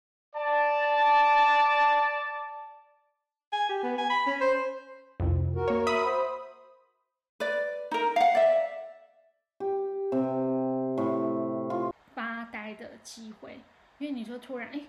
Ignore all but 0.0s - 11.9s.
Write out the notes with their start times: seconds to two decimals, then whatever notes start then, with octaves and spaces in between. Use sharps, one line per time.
0.35 D5 A5
3.52 G#5
3.69 G4
3.83 B3
3.98 G#5
4.10 B5
4.27 C#4
4.41 C5
5.20 C2 F2
5.56 F#4 A#4
5.68 A#3 C#5
5.87 E5 B5 D#6
6.05 C5
7.40 B4 D5
7.91 D#4 A#4
8.16 F5 F#5
8.35 D5 E5
9.60 G4
10.12 C3
10.98 A2
11.70 F4